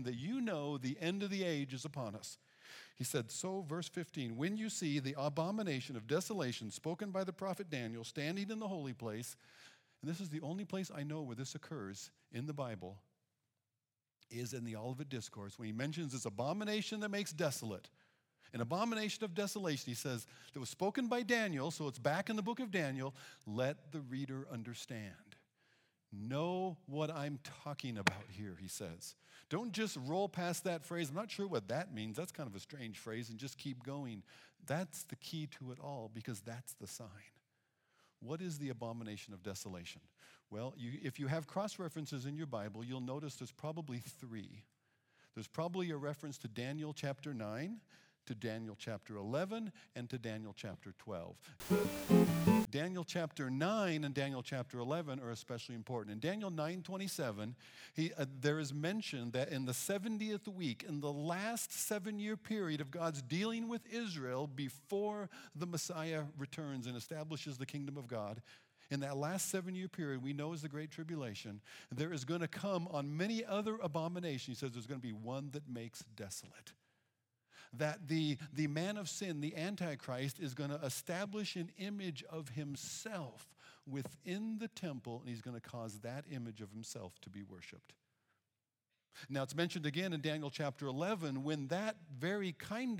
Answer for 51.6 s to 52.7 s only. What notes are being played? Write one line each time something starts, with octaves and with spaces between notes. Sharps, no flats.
G3 G#3 G#4 A#4 B4
D4
F3 G#3 A3 C4 G4 G#4
E3 D4
G3 A3 A4 B4